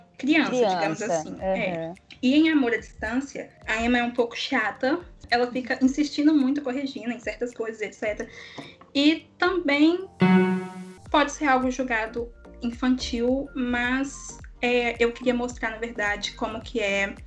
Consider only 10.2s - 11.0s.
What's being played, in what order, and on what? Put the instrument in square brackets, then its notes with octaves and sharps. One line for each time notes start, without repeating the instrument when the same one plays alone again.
[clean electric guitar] F#3